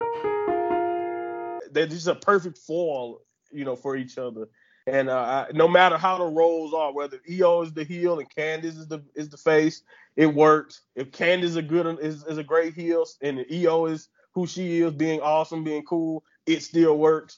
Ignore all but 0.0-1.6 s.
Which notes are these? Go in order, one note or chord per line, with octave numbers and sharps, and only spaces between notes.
A#4
G#4
F4
F4